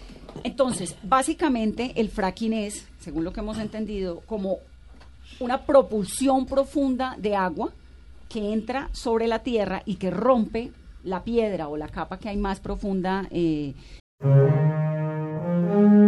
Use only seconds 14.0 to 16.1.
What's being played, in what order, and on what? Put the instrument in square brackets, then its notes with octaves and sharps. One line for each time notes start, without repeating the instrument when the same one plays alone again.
[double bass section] C#3
D#3
F3
G#3